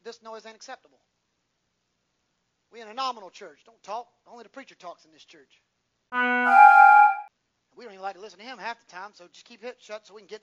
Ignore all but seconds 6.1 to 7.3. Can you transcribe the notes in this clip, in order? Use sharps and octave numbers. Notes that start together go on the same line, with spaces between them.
B3
F5 G5 G#5